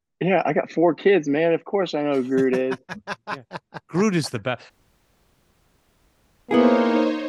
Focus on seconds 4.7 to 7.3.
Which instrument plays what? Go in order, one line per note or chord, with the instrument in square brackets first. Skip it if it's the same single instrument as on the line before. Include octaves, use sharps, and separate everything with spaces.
[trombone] A#3 [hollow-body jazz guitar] B3 E4 G#4 [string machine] D#4 C5 C#5